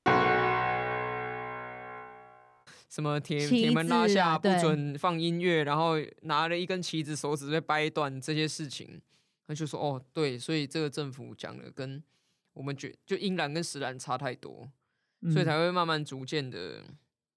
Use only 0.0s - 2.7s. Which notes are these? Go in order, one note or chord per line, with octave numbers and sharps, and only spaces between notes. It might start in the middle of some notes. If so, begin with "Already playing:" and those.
B1 F#4